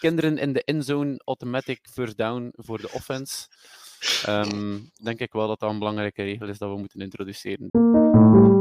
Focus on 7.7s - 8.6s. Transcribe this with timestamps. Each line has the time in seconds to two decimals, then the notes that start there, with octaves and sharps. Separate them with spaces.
7.74 A#3
7.94 D#4
8.14 A2
8.33 G3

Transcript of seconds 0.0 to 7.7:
Kinderen in de endzone, automatic first down voor de offense. Ehm, denk ik wel dat dat een belangrijke regel is dat we moeten introduceren.